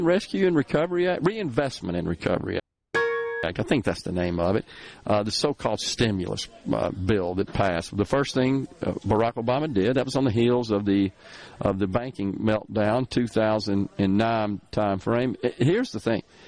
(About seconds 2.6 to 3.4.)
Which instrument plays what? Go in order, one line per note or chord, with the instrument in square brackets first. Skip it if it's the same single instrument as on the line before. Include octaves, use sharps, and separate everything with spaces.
[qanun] A#4 [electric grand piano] C#6 G#6 C#7